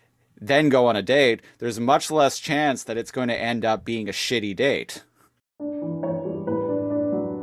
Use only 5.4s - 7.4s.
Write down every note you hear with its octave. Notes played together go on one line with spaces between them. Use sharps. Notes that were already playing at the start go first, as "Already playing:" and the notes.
D4
E3
E3 C#5
G3
A2 B4
D4
D4
F#3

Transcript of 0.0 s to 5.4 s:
then go on a date, there's much less chance that it's going to end up being a shitty date.